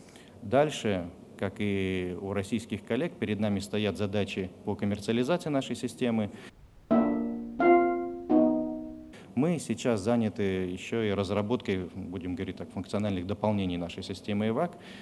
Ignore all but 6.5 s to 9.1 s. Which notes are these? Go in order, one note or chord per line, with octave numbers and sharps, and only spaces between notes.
A#3 D4 F#4 E5
C4 F4 F5
B3 D#4 F#4